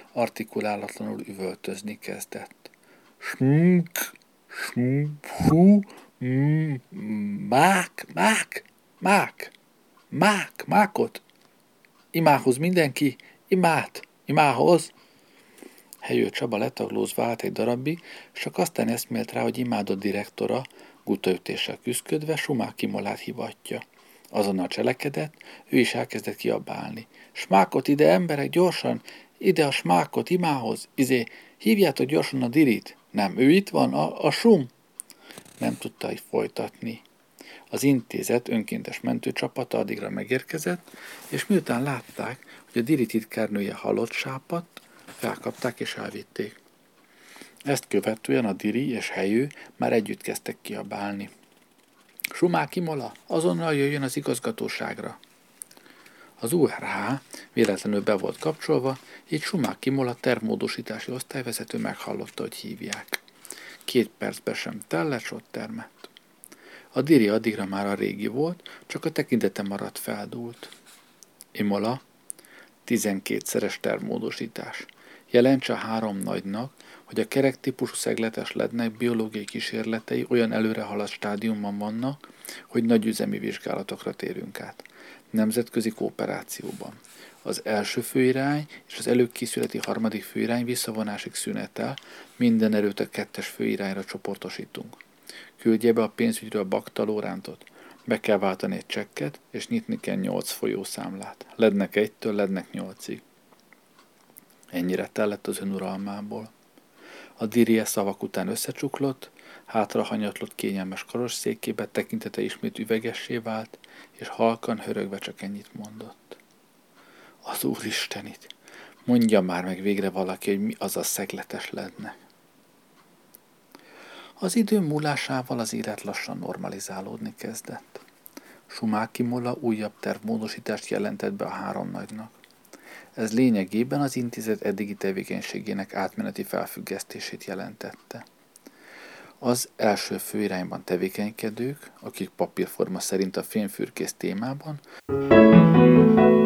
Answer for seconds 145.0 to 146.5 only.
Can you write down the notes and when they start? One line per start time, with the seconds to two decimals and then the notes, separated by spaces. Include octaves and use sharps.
145.09 C#3
145.31 A3 E4 C#5 E5
145.52 E3
145.74 B3 F#4 B4
145.96 A3
146.17 F#4 B4 E5